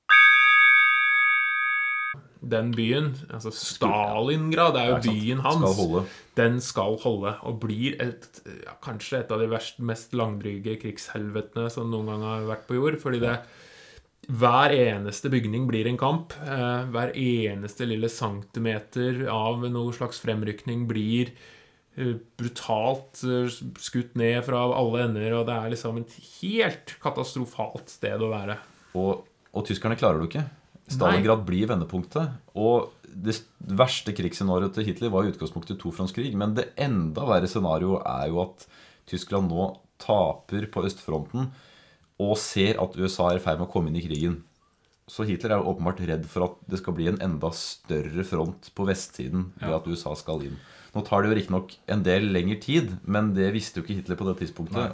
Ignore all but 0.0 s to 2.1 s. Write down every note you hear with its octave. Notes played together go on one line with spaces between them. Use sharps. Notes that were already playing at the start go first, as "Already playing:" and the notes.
D#6 G6 G#6 C#7 D7